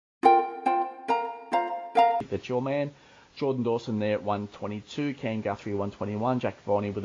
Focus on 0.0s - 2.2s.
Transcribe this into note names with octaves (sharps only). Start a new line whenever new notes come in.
F4 A#4 G5
F4 C5 G5
A#4 F5 A#5
F4 C5 F5 A#5
A#4 F5 A#5